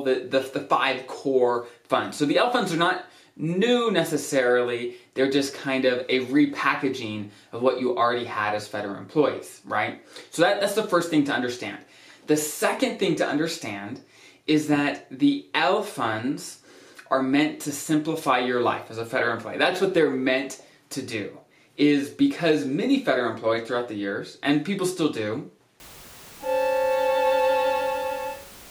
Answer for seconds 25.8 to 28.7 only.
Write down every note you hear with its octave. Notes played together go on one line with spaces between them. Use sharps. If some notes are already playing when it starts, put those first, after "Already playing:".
C#4 C5 A5